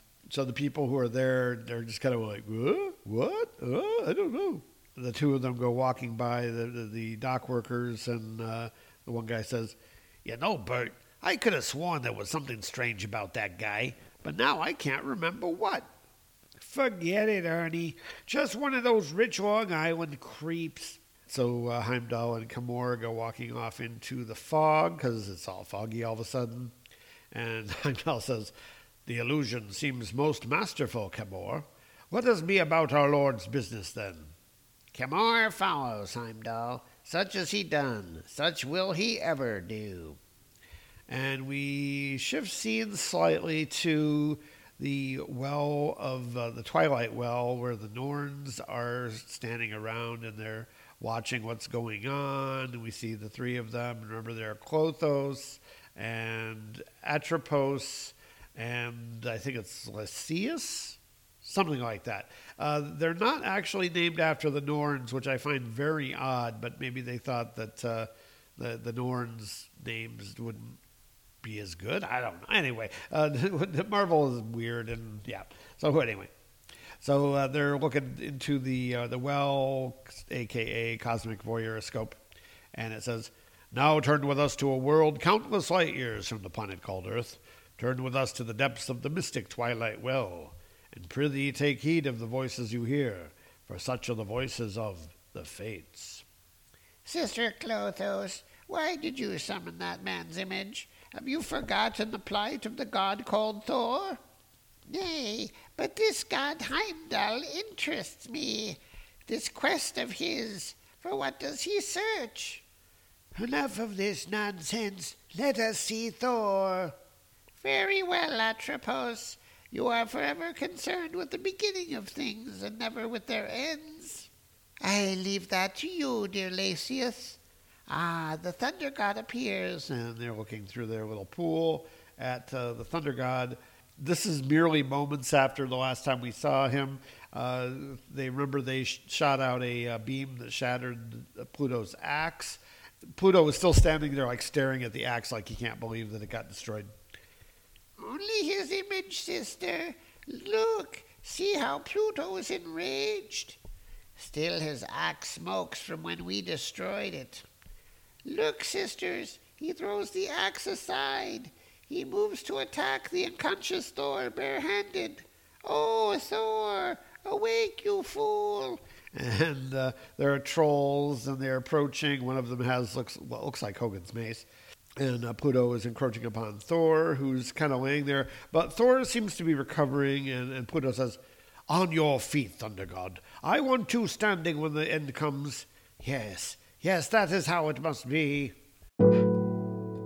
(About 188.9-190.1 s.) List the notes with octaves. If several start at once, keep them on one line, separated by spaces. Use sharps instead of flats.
A2 F#3 B4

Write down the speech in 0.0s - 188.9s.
So the people who are there, they're just kind of like, what? Uh, I don't know. The two of them go walking by the the, the dock workers, and uh, the one guy says, "You know, Bert, I could have sworn there was something strange about that guy, but now I can't remember what." Forget it, Ernie. Just one of those rich Long Island creeps. So uh, Heimdall and Camor go walking off into the fog because it's all foggy all of a sudden. And Heimdall says, The illusion seems most masterful, Camor. Let us be about our Lord's business then. Camor follows, Heimdall. Such as he done, such will he ever do. And we shift scenes slightly to the well of uh, the Twilight Well, where the Norns are standing around and they're watching what's going on. We see the three of them. Remember, they're Clothos and Atropos, and I think it's Lysias, something like that. Uh, they're not actually named after the Norns, which I find very odd, but maybe they thought that uh, the, the Norns' names wouldn't be as good. I don't know. Anyway, uh, Marvel is weird, and yeah. So anyway, so uh, they're looking into the uh, the well, aka cosmic voyeuroscope, and it says, "Now turn with us to a world countless light years from the planet called Earth. Turn with us to the depths of the mystic twilight well, and prithee take heed of the voices you hear, for such are the voices of the Fates." Sister Clothos, why did you summon that man's image? Have you forgotten the plight of the god called Thor? Nay, but this god Heimdall interests me. This quest of his, for what does he search? Enough of this nonsense. Let us see Thor. Very well, Atropos. You are forever concerned with the beginning of things and never with their ends. I leave that to you, dear Lasius. Ah, the thunder god appears. And they're looking through their little pool at uh, the thunder god. This is merely moments after the last time we saw him. Uh, they remember they sh- shot out a, uh beam that shattered Pluto's axe. Pluto was still standing there, like staring at the axe, like he can't believe that it got destroyed. Only his image, sister. Look, see how Pluto is enraged. Still his axe smokes from when we destroyed it. Look, sisters, he throws the axe aside. He moves to attack the unconscious Thor barehanded. Oh, Thor, awake, you fool! And uh, there are trolls, and they're approaching. One of them has looks what looks like Hogun's mace, and uh, Pluto is encroaching upon Thor, who's kind of laying there. But Thor seems to be recovering, and, and Pluto says, "On your feet, Thunder God. I want you standing when the end comes. Yes, Yes, that is how it must be.